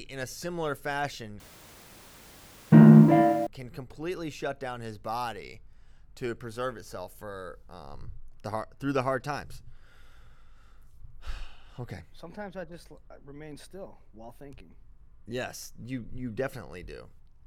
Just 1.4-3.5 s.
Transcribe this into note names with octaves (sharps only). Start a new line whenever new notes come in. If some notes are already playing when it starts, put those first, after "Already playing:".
D#3 A3 A#3 D4 D#4 F4
E4 D5 F5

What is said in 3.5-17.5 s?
can completely shut down his body to preserve itself for um, the hard, through the hard times. Okay. Sometimes I just l- I remain still while thinking. Yes, you you definitely do.